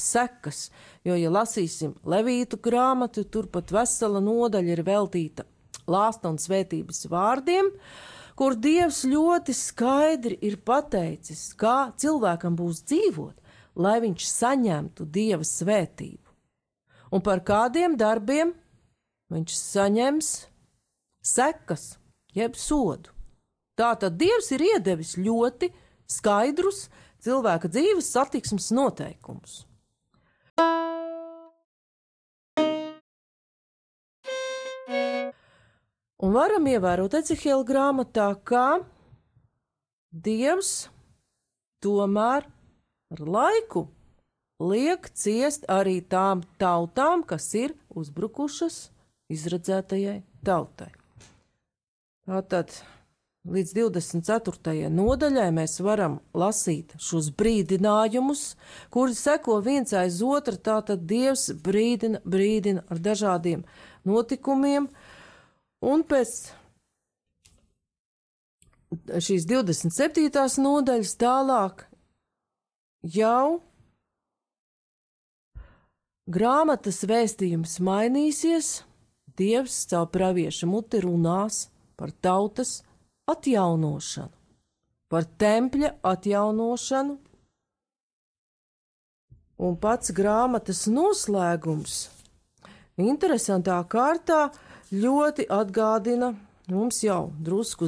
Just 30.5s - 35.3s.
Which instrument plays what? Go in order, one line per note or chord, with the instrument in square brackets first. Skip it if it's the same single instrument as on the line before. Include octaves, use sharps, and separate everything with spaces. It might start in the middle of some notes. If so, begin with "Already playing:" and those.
[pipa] E4
[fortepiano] D#4
[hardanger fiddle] C5
B3 C#5